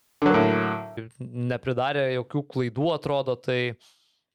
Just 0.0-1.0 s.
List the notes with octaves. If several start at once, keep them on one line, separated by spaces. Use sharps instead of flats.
A2 D3 F#3 A#3